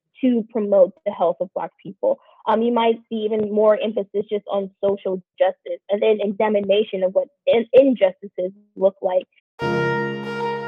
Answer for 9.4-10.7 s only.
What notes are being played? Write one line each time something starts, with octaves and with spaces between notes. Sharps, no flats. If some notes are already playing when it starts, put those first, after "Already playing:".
C#3 F3 G#3 A#4
A#4